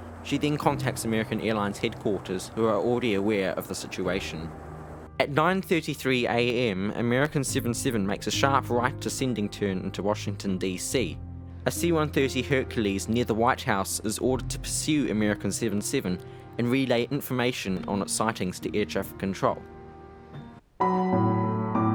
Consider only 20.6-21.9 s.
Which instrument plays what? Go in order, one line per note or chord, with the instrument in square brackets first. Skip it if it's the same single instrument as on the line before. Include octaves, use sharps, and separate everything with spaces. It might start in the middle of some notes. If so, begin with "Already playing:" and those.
[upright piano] F#3 B5
A2
A3
A2 D6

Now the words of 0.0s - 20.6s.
She then contacts American Airlines headquarters, who are already aware of the situation. At 9:33 a.m., American 77 makes a sharp right descending turn into Washington D.C. A C-130 Hercules near the White House is ordered to pursue American 77 and relay information on its sightings to air traffic control.